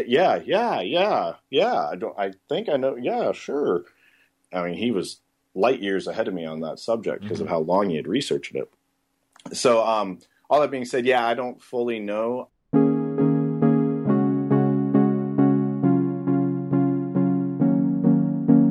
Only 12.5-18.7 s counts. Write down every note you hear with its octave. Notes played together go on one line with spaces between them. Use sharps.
D#3 A#3 C#4 G#4
D#3 A#3 C#4 G#4
D#3 A#3 C#4 G#4
C#3 G#3 C#4 F#4
C#3 G#3 C#4 F#4
C#3 G#3 C#4 F#4
C#3 G#3 C#4 F#4
C#3 F#3 C#4 F4
C#3 F#3 C#4 F4
C#3 F#3 C#4 F4
C#3 F#3 C#4 F4
D#3 F#3 A#3 C#4
D#3 F#3 A#3 C#4
D#3 F#3 A#3 C#4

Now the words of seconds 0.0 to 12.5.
yeah, yeah, yeah, yeah. I don't. I think I know. Yeah, sure. I mean, he was light years ahead of me on that subject because of how long he had researched it. So, um, all that being said, yeah, I don't fully know.